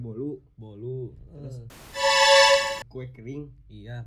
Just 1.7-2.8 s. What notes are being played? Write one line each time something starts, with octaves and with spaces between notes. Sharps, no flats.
C#5 A5 B5 A6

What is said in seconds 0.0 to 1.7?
bolu. Bolu terus